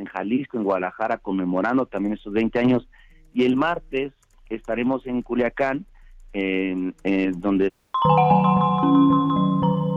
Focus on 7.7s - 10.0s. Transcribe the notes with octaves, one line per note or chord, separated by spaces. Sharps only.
C6
A#5
D#3 G#5
F#5
F#3 G#5
C6
D#3 C6
C6
C#4
C6
D#3 C6
C6
F#3
D#3 A#5